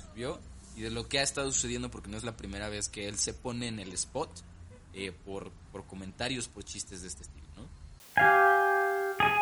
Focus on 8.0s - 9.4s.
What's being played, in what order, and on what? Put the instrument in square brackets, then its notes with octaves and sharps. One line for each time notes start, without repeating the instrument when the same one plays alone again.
[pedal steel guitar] G4 F5 G#5
G#4 G#5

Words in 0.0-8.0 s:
subió y de lo que ha estado sucediendo porque no es la primera vez que él se pone en el spot eh, por, por comentarios, por chistes de este estilo, ¿no?